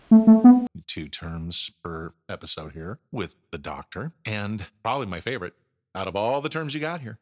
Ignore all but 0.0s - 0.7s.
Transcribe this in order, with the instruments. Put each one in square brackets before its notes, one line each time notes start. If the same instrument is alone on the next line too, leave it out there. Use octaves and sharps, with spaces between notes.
[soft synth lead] A3
A3
B3